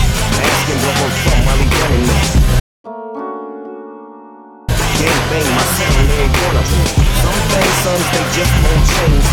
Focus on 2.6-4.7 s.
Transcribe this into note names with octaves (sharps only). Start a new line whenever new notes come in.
A3 A#3 C#5
C#4 D4 F#4
F#4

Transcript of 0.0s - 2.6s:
Ask him where I'm from while he running up.